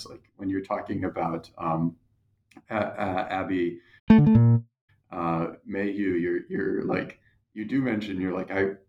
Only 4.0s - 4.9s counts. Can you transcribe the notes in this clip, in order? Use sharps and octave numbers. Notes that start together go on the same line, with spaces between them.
A3
D3
A3
A#2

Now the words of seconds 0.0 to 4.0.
Like when you're talking about um, Abby